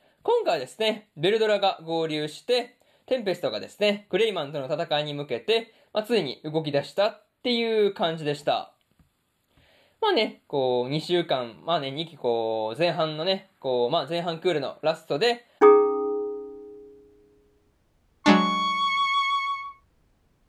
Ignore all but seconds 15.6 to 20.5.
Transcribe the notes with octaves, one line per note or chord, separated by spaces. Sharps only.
C#4 D#4 G#4 G5 A#5 D#6
F#3 G#3 D4 C#6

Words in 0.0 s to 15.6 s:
今回ですね、ベルドラが合流して、テンペストがですね、クレイマンとの戦いに向けて、まあ、ついに動き出したっていう感じでした。まあね、こう、2週間、まあね、2期こう、前半のね、こう、まあ前半クールのラストで、